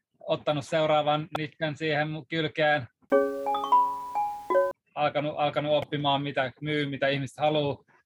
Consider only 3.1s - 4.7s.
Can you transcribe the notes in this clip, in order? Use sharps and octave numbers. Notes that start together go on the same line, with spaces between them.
C#4 G#4 C#5
G#5
D#6
C#6
B5
G#5
F#4 C#5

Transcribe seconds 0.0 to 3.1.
ottanut seuraavan nichen siihen kylkeen,